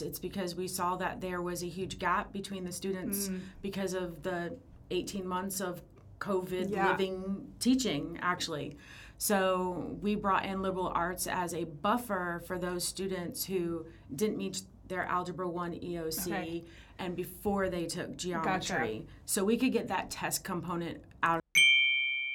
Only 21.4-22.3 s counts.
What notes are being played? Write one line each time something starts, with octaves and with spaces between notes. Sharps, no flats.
C#7 D7 G7